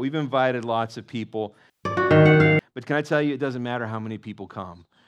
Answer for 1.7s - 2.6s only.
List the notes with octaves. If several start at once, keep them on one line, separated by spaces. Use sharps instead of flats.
D5
F#4
D#3
F#5
F5